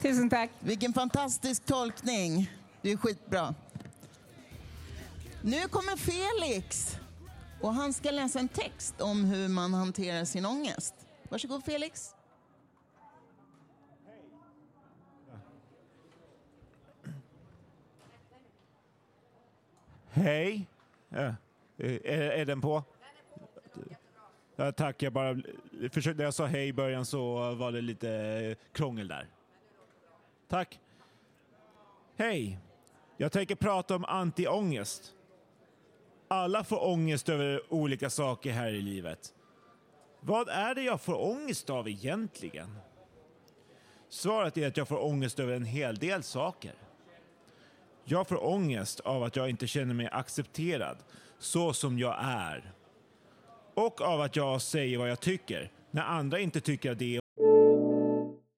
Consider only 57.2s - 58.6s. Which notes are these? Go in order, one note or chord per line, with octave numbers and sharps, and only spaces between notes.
B2 A3 D4 A4
A4